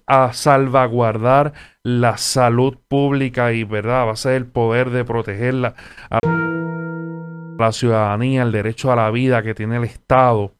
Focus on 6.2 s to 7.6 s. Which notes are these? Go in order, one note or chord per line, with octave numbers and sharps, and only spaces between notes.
E3 A#4